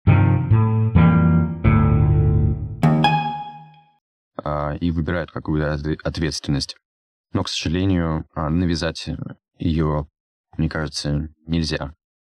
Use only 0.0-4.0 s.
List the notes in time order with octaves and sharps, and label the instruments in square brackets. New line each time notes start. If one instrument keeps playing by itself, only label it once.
[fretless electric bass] G2 C3 D#3 F3
A2
F2 E3 G3 A#3
G1 D2 A2
[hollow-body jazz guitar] D#2
G#5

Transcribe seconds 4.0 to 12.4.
а, и выбирают какую-то ответственность. Но, к сожалению, навязать ее, мне кажется, нельзя.